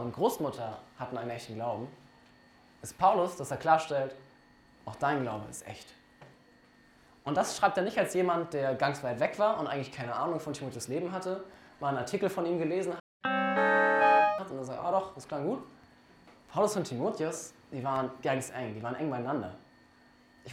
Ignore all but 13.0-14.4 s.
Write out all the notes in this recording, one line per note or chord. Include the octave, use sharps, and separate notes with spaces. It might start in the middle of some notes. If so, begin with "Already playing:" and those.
G3 C4 C#5
C#4 D#4 A4
D#5 G#5